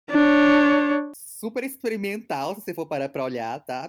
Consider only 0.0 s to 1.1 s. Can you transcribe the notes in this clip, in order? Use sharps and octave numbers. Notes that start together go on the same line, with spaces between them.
D4 C#5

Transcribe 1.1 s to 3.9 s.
super experimental, se você for parar pra olhar, tá?